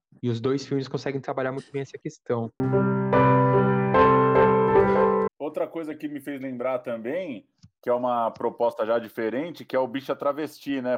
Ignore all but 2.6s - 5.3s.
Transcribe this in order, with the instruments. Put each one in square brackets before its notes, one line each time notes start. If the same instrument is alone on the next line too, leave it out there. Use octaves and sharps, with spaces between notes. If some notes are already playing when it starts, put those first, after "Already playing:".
Already playing: [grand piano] C3 G3
G3
C3 B4 D5
G3
C3 A4 C5
G3 A4 C5
A4
G3 G4 B4
A4 C5